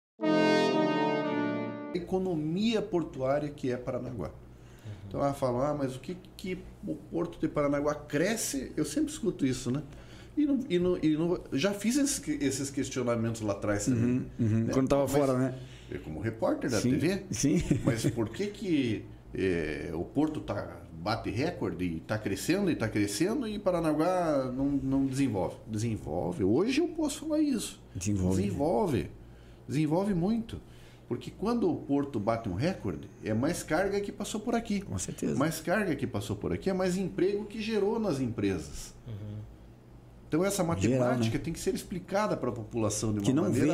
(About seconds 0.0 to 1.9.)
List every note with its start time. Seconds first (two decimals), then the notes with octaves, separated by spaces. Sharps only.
0.21 C3 F3 A3 D#4
0.71 D3 F#3 A3 D#4
1.22 A#2 F#3 A3 D4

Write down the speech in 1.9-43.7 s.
economia portuária que é Paranaguá. Então ela fala, ah, mas o que, que o Porto de Paranaguá cresce? Eu sempre escuto isso, né? E, não, e, não, e não- já fiz esses, questionamentos lá atrás também. Uhum, né? Quando tava Mas fora, né? Como repórter da Sim, TV. sim. Mas por que que eh, o Porto tá, bate recorde e está crescendo e está crescendo e Paranaguá não, não desenvolve? Desenvolve. Hoje eu posso falar isso. Desenvolve. Desenvolve. Desenvolve muito. Porque quando o Porto bate um recorde, é mais carga que passou por aqui. Com certeza. Mais carga que passou por aqui é mais emprego que gerou nas empresas. Então essa matemática Geral, né? tem que ser explicada para a população de uma Que não maneira